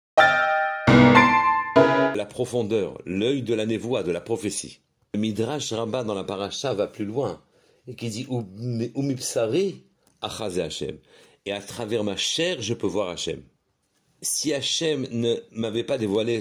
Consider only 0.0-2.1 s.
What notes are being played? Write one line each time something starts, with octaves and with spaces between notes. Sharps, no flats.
D#5 G5 E6 F6 A6
C2 G#2 B3
A5 C6 A6 C7 D7
C#3 E4 A#4 B4